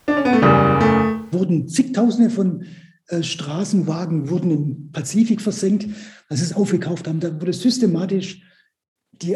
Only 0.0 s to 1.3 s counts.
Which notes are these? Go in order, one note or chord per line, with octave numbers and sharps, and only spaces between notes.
D4
C#4
B3
A3
F#1 E2 C#3 G3
A3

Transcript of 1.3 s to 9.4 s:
wurden zigtausende von Straßenwagen wurden im Pazifik versenkt, als sie es aufgekauft haben. Da wurde systematisch die